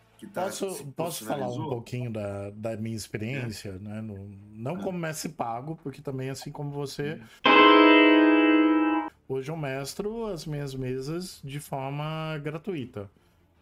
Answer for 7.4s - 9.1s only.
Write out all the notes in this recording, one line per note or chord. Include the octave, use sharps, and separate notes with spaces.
D#4 E4 G#4 B4 C5